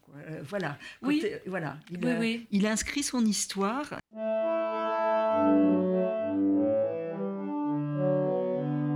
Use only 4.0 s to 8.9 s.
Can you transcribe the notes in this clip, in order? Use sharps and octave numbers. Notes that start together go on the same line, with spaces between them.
A3
E4
A4
A3
G2
F#3
A3
G2
A2
E3
G3
D4
D3
F#3
B3
D3